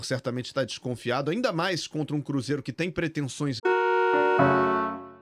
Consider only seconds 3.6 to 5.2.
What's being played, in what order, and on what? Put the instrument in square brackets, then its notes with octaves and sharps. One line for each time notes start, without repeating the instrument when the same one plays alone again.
[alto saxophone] F#4 [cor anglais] A#4
[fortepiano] D4
[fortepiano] F#2 C#3 C#4 [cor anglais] A3